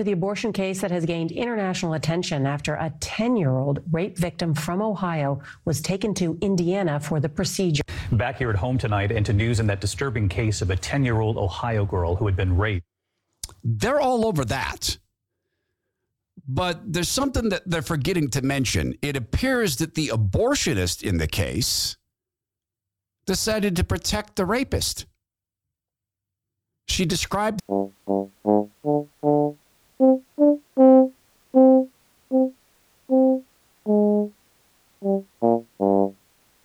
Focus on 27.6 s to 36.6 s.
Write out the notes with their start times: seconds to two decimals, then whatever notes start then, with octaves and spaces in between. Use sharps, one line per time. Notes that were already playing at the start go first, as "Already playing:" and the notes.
27.69 G2
28.08 G2
28.46 G#2
28.85 D3
29.23 D3
30.00 C4
30.39 D4
30.78 C4
31.55 C4
32.32 C4
33.10 C4
33.87 G#3
35.04 G3
35.42 A#2
35.80 G2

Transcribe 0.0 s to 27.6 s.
the abortion case that has gained international attention after a 10 year old rape victim from Ohio was taken to Indiana for the procedure. Back here at home tonight, into news in that disturbing case of a 10 year old Ohio girl who had been raped. They're all over that. But there's something that they're forgetting to mention. It appears that the abortionist in the case decided to protect the rapist. She described